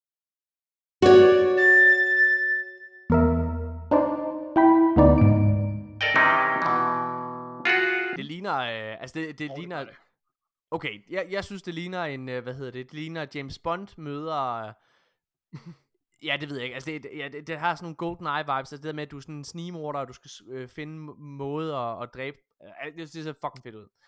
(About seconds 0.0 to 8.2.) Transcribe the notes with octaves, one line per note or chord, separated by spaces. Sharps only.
F#4 C#5 D5
A6
E2 A#4 E5
D4 D#4 C5 D5
E4 G5 B5
D2 B3 D#4 D5
G#2 D7
A4 A#4 D5 D#5 G5
C3 D#3 E3 C#4 D#4 E4
B2 E3
F4 F#4 G#4 F#5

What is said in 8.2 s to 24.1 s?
Det ligner, øh, altså det, det det ligner, det. okay, jeg, jeg synes det ligner en, øh, hvad hedder det, det ligner James Bond møder, ja det ved jeg ikke, altså det, det- ja, det, det har sådan nogle golden eye vibes, altså det der med, at du er sådan en snigmorder, og du skal øh, finde måder at, at dræbe, øh, det, det ser fucking fedt ud.